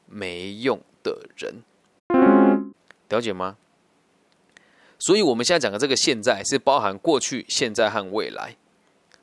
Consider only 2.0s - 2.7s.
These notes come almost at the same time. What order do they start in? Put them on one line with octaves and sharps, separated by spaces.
F4 C4 F#4 C#4 G#3